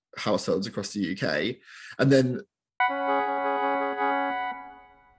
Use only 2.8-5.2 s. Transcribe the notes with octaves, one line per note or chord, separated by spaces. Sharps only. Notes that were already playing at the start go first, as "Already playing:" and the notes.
Already playing: F#5 B5
C#4
G#4
C#4
G#4
C#4
G#4
C#4